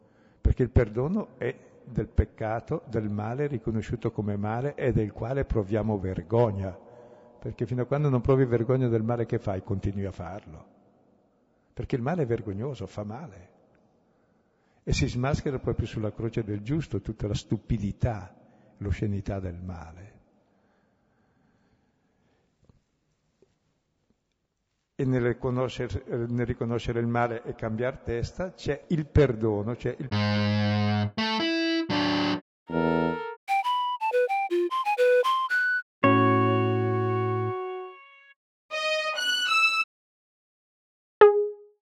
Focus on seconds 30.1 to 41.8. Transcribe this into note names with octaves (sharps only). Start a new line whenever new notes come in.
G#2
A3
E4
F#3 D4
E2 A4 A#4
G5
B5
A5
B4
G5
F4
C6
G#5
B4
C6
F#6
A2 C#4 F#4 C#5
D#5
F#6
E6
G#4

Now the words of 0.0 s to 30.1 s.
Perché il perdono è del peccato, del male riconosciuto come male e del quale proviamo vergogna, perché fino a quando non provi vergogna del male che fai, continui a farlo. Perché il male è vergognoso, fa male. E si smaschera proprio sulla croce del giusto tutta la stupidità, l'oscenità del male. e nel riconoscere, nel riconoscere, il male e cambiare testa c'è il perdono, cioè il